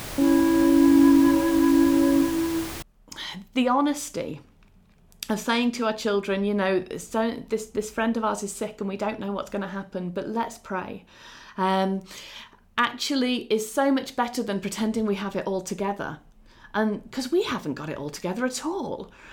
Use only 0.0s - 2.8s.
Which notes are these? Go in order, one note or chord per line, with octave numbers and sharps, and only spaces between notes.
C#4 E4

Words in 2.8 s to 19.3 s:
the honesty of saying to our children, you know, so this this friend of ours is sick and we don't know what's going to happen, but let's pray. Um, actually, is so much better than pretending we have it all together, and because we haven't got it all together at all.